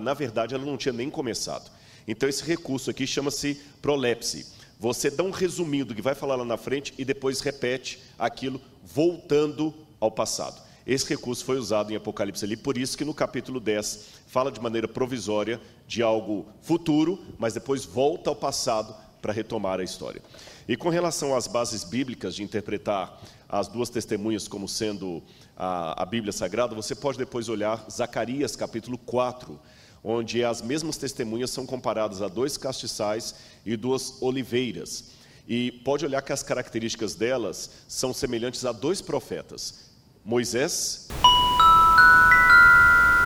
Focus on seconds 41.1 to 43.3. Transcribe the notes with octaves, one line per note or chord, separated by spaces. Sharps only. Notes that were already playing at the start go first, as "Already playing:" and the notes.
B5
E6
F#6
B6
F6